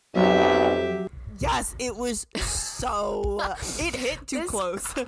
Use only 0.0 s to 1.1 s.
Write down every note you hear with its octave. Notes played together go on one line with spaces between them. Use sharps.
B1 F2 F#3 G4 E5